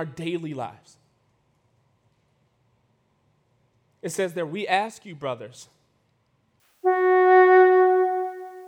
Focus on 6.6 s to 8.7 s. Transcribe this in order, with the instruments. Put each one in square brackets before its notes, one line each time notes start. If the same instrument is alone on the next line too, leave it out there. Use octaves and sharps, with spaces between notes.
[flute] F#4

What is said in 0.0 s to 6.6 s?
daily lives. It says there, We ask you, brothers,